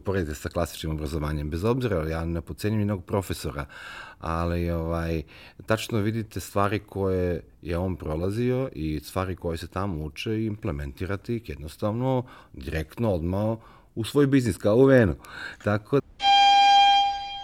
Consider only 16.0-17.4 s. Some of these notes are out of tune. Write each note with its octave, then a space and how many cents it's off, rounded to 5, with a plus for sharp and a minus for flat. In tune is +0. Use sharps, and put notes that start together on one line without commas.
G5 +35